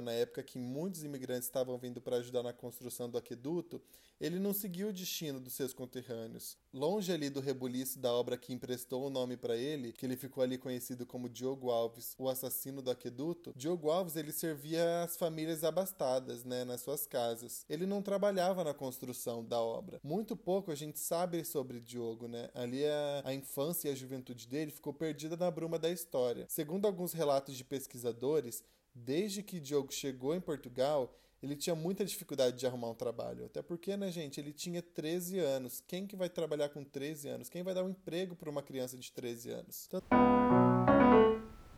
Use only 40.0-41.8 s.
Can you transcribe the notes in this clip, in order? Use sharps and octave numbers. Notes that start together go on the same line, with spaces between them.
C#2 B3
B2 F#3
C#2 C#4
B3
A3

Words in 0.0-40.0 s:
na época que muitos imigrantes estavam vindo para ajudar na construção do aqueduto, ele não seguiu o destino dos seus conterrâneos. Longe ali do rebuliço da obra que emprestou o nome para ele, que ele ficou ali conhecido como Diogo Alves, o assassino do aqueduto, Diogo Alves ele servia as famílias abastadas, né, nas suas casas. Ele não trabalhava na construção da obra. Muito pouco a gente sabe sobre Diogo né? Ali a, a infância e a juventude dele ficou perdida na bruma da história. Segundo alguns relatos de pesquisadores, desde que Diogo chegou em Portugal, ele tinha muita dificuldade de arrumar um trabalho. Até porque, né, gente, ele tinha 13 anos. Quem que vai trabalhar com 13 anos? Quem vai dar um emprego para uma criança de 13 anos? Então,